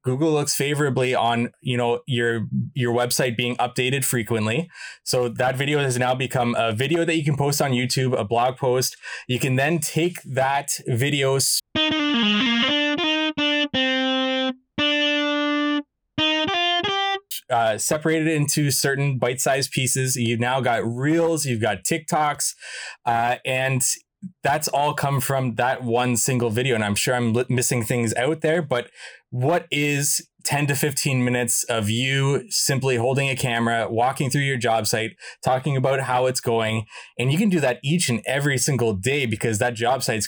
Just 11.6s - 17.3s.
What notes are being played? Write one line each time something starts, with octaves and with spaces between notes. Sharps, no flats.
D#4
D#4
D4
A#3
G#3
C4
A#3
C4
D4
F4
D#4
D4
C4
D4
D#4
G4
F4
G#4
G4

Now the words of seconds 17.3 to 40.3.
uh, separate it into certain bite-sized pieces. You've now got reels, you've got TikToks, uh, and that's all come from that one single video. And I'm sure I'm missing things out there, but what is 10 to 15 minutes of you simply holding a camera, walking through your job site, talking about how it's going. And you can do that each and every single day because that job site is